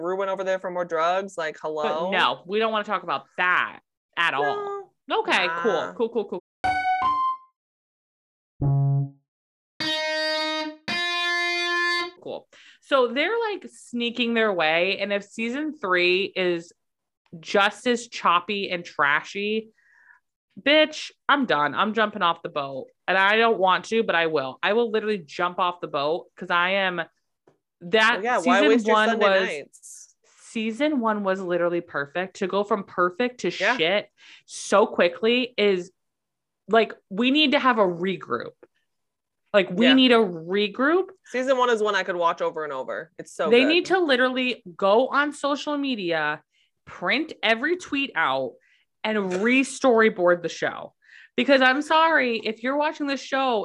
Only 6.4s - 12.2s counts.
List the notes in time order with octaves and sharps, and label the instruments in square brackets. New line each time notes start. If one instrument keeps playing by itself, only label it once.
[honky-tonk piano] F#5
C6
[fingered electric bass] C#3
[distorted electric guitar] D#4
F4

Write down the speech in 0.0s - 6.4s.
Rue went over there for more drugs. Like, hello. but no, we don't want to talk about that at all. Okay, cool, cool, cool, cool,